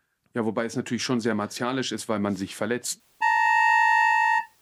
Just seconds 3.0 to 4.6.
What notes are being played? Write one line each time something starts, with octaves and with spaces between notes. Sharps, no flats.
A5 A#5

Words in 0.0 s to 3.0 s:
Ja, wobei es natürlich schon sehr martialisch ist, weil man sich verletzt.